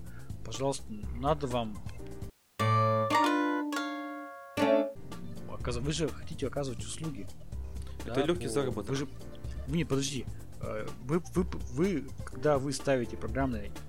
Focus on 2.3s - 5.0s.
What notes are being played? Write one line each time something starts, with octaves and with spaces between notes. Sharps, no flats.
A2 D5
D4 D#4 C#5 D5 A#5
F4 B4
C#5 F5
A3 C#4 D4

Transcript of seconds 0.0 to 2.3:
пожалуйста, надо вам.